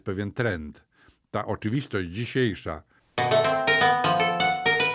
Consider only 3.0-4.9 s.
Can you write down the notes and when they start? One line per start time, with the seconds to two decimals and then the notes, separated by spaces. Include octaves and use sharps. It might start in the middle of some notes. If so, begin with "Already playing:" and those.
3.18 B2
3.31 A3
3.44 C4
3.67 A#4
3.81 B3
4.04 F3
4.19 A4
4.40 F#5
4.66 A#4
4.80 B4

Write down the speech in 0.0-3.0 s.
pewien trend. Ta oczywistość dzisiejsza,